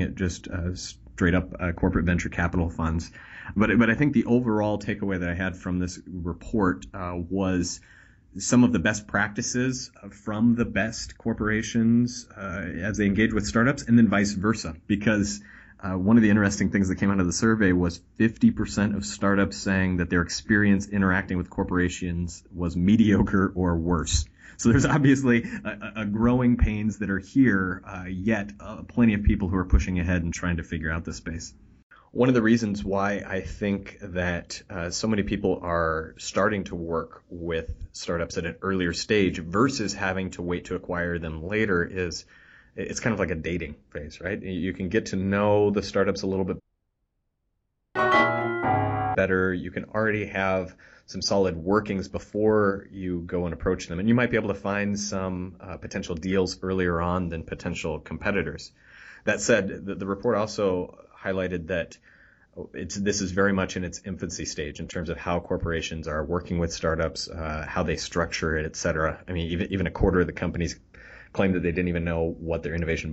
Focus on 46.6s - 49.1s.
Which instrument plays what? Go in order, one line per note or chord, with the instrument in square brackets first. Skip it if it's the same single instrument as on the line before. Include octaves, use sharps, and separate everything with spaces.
[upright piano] F#4 D#5 C#6
A#2 E4 G#5 F6 B6 G7
F4
G#1 C#2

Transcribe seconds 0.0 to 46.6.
at just uh, straight up uh, corporate venture capital funds. But but I think the overall takeaway that I had from this report uh, was some of the best practices from the best corporations uh, as they engage with startups, and then vice versa. Because uh, one of the interesting things that came out of the survey was 50% of startups saying that their experience interacting with corporations was mediocre or worse. So there's obviously a, a growing pains that are here, uh, yet uh, plenty of people who are pushing ahead and trying to figure out this space. One of the reasons why I think that uh, so many people are starting to work with startups at an earlier stage versus having to wait to acquire them later is it's kind of like a dating phase, right? You can get to know the startups a little bit